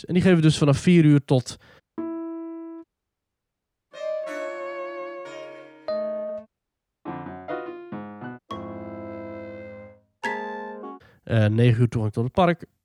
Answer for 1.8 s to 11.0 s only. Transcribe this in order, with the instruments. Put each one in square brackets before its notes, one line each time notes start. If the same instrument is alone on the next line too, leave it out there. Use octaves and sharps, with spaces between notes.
[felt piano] E4
[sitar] C5 D#5 [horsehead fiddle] D5
[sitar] D4 D#4 E5 [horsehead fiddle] F4 C#5
[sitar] C#3 D#4 A#4
[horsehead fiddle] A3 [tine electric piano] D#5
[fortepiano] F2 D3
F#2
F4 F#4 B4 D#5 F5
F4
G#2
B2 F#6
[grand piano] F2 G#2 [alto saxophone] E4 [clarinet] C5 [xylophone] C#6
[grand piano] G#3 A#3 G#4 [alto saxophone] C5 [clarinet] A5 [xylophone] A#5 G#6 B6
[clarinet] C#4 [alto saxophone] F#4